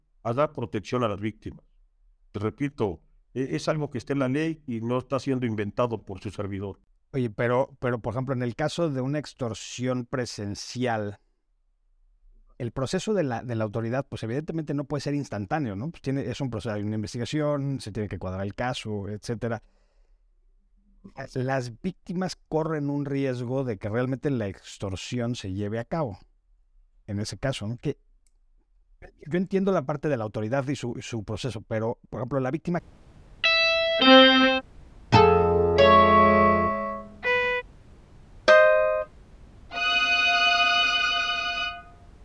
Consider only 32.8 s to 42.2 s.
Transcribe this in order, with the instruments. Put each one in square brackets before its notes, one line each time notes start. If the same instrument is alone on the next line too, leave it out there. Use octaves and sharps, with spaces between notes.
[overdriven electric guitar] E5
[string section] C4 [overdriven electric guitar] C5
[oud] F2 G#4 A4
[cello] G#3 E5 [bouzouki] C#5
[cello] B4
[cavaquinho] C5 D#5 D#6
[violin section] F5 D#6 F#6